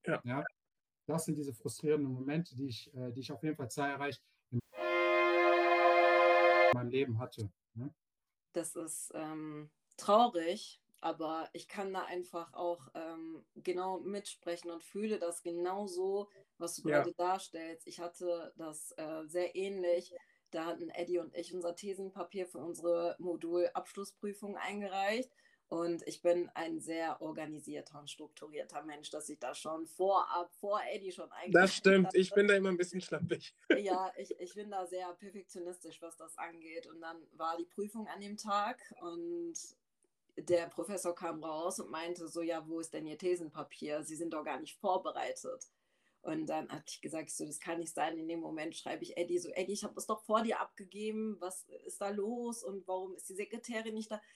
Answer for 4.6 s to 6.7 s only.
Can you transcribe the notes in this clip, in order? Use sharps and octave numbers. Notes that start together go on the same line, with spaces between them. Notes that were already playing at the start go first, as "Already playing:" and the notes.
F4 C5 D#5 G#5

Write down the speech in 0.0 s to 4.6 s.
Ja. ja? Das sind diese frustrierenden Momente, die ich, äh, die ich auf jeden Fall zahlreich in